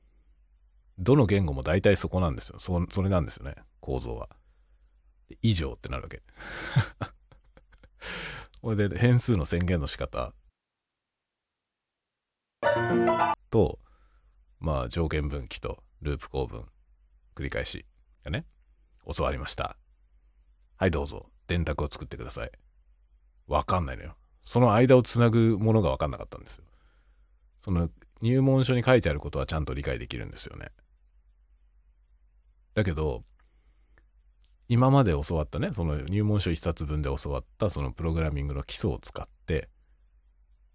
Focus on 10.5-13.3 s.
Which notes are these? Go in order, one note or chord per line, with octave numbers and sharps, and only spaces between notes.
C#5 D5 E5 A#5 F#6 A6
A#2
F3 A#3
E5 B5
F5 G#5 A5 B5 D6 F#6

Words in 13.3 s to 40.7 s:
と、まあ条件分岐とループ構文、繰り返しがね、教わりました。はいどうぞ、電卓を作ってください。わかんないのよ。その間をつなぐものがわかんなかったんですよ。その入門書に書いてあることはちゃんと理解できるんですよね。だけど、今まで教わったね、その入門書一冊分で教わったそのプログラミングの基礎を使って、